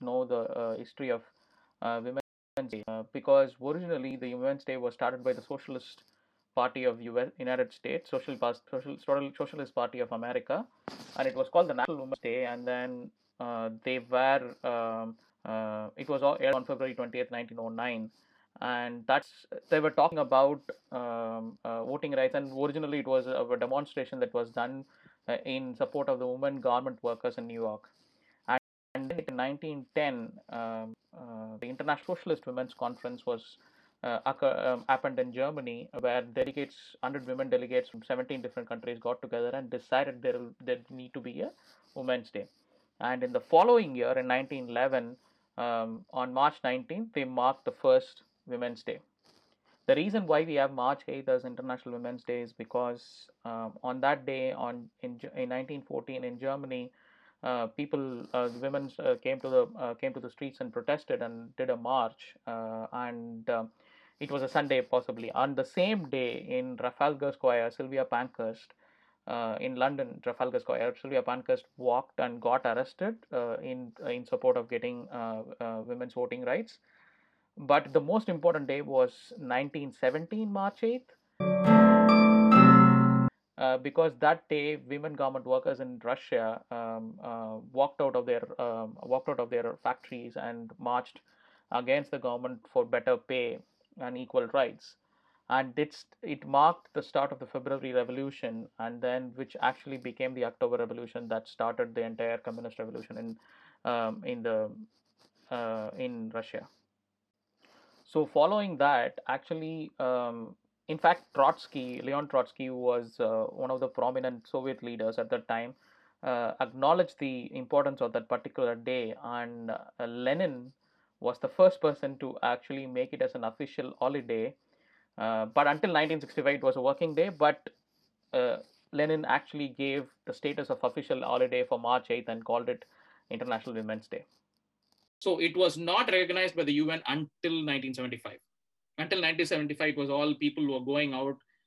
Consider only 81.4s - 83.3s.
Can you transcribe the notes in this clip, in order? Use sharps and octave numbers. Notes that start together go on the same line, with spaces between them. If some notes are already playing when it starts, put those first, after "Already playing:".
Already playing: D3 F#3 D6
E2 D3 A3 C4
D6
C3 F#3 C4 E6